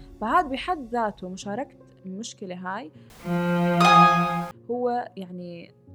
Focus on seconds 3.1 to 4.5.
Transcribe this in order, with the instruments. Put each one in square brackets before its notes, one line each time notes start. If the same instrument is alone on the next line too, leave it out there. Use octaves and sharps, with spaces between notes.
[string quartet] F3
[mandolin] G#5 D#6